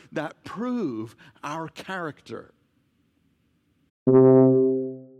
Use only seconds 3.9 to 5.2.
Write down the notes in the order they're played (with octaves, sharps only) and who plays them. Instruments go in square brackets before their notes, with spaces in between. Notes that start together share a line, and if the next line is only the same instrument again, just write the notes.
[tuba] C3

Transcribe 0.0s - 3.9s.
that prove our character.